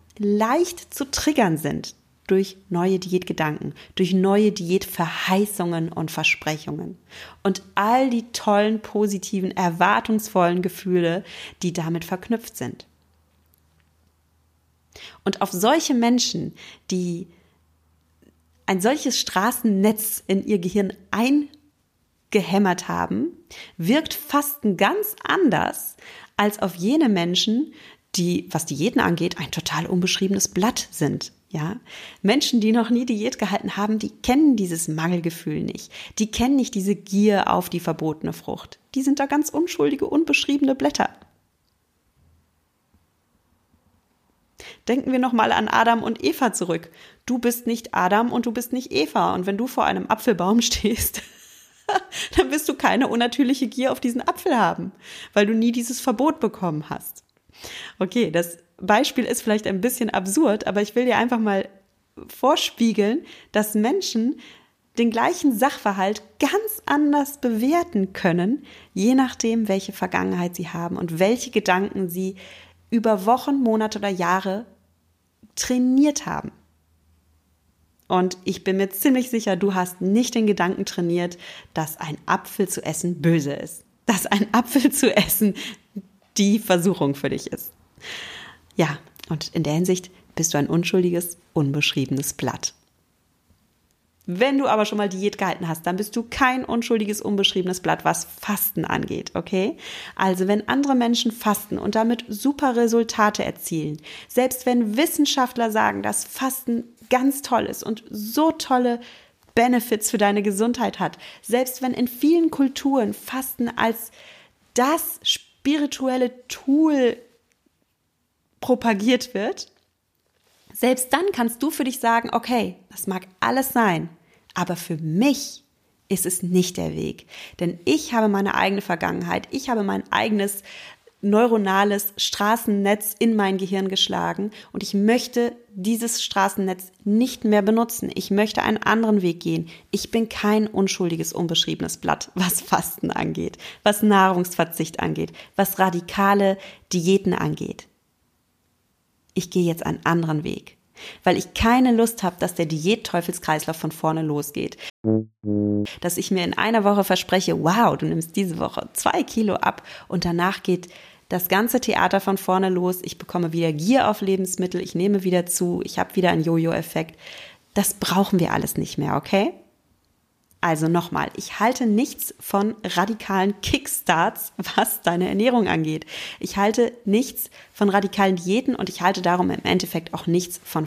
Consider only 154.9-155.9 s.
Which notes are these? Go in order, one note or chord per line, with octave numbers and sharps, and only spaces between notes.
A2
G#2